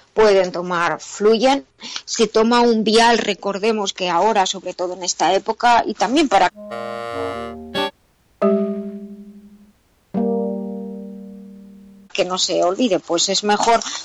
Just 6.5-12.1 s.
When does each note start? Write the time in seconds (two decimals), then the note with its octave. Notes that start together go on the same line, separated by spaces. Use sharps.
6.52 G#3
6.71 A#2
7.10 F#2
7.34 D#2
7.75 G3 D4 C#5
8.42 G3 G#3 G4
10.14 G3 A#3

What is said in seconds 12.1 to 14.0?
que no se olvide, pues es mejor